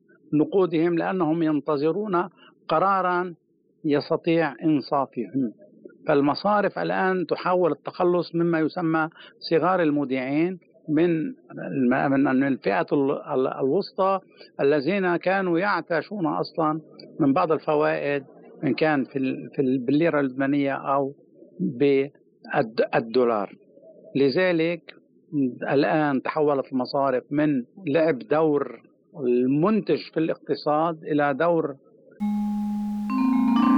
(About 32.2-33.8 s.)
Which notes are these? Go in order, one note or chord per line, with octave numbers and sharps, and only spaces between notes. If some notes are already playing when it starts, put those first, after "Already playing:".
Already playing: G#3
C4
A#3
G#3
A#3
D4
C4